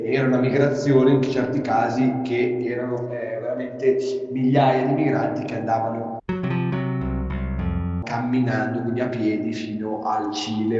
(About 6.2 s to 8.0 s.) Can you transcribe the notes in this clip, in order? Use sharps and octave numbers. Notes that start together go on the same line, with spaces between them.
F#3
C3 F#3
F3
C3 F#3
C2
C2
F2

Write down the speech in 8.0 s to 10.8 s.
camminando, quindi a piedi, fino al Cile